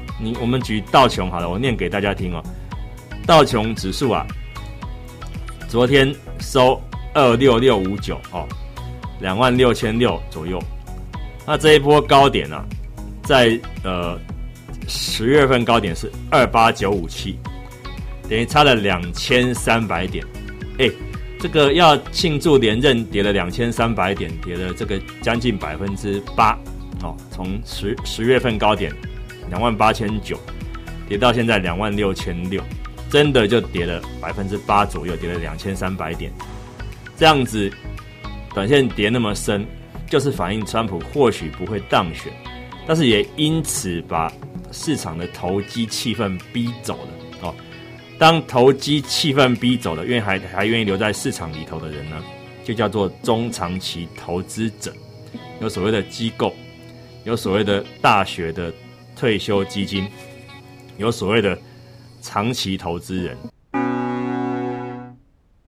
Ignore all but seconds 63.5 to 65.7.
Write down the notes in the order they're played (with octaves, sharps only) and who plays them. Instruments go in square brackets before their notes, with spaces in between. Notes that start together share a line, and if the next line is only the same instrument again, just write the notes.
[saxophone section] B2 [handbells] C#4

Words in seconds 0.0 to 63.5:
你我们举道琼好了，我念给大家听哦。道琼指数啊，昨天收二六六五九哦，两万六千六左右。那这一波高点呢，在呃。十月份高点是二八九五七，等于差了两千三百点。哎，这个要庆祝连任，跌了两千三百点，跌了这个将近百分之八哦。从十十月份高点两万八千九，跌到现在两万六千六，真的就跌了百分之八左右，跌了两千三百点。这样子，短线跌那么深，就是反映川普或许不会当选，但是也因此把。市场的投机气氛逼走了哦。当投机气氛逼走了，愿还还愿意留在市场里头的人呢，就叫做中长期投资者。有所谓的机构，有所谓的大学的退休基金，有所谓的长期投资人